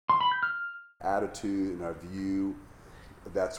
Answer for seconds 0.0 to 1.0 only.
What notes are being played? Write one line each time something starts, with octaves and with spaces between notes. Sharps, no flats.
C6
B5
G6
F6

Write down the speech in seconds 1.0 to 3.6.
attitude and our view. That's